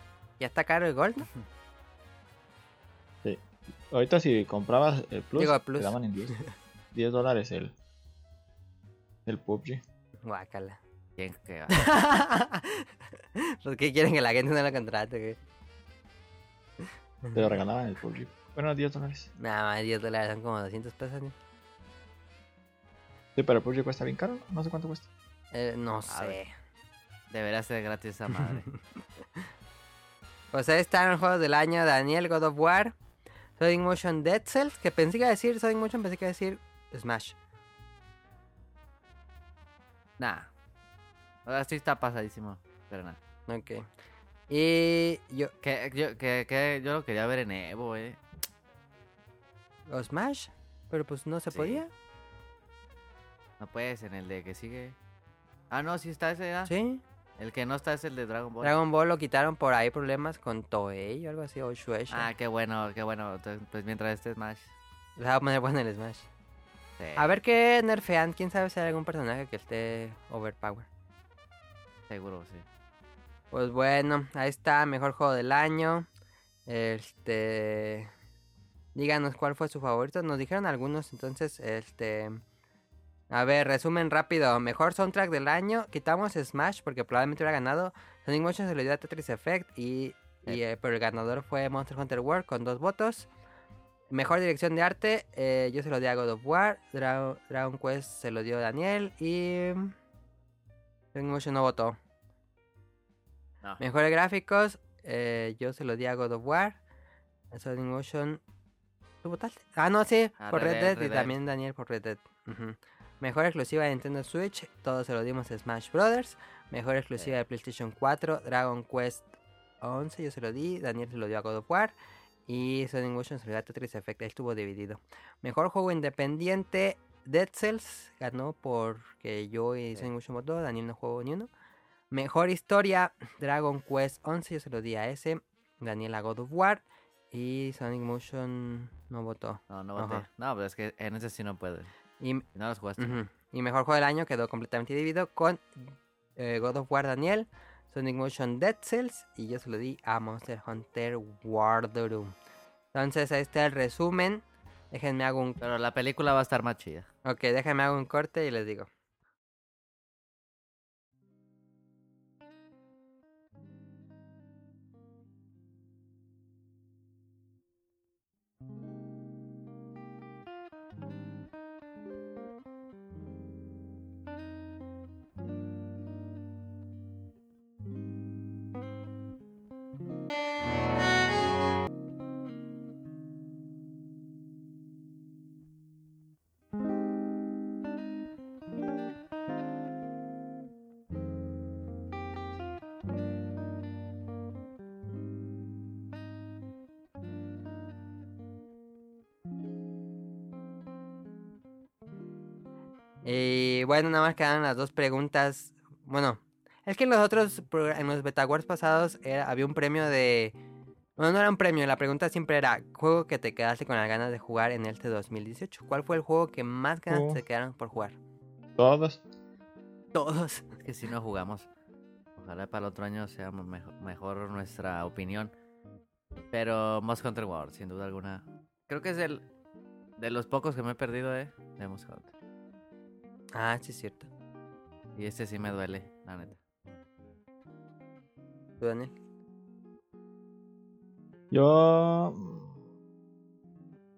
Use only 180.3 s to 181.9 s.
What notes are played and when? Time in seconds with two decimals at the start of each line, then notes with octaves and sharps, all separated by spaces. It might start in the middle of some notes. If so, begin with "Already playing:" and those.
Already playing: D4
180.60 E2 B2 F#3 A3
180.96 F#4
181.32 F#2 C#3 F#3 G#4